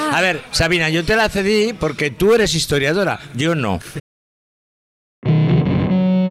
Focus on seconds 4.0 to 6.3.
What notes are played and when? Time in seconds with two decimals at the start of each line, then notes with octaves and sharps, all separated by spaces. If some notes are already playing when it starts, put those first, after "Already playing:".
5.25 B2 D#3
5.49 D#2 C3 D#3 F3
5.65 A#1 F#2 C#3
5.90 F#3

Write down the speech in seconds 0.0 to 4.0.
A ver, Sabina, yo te la cedí porque tú eres historiadora, yo no.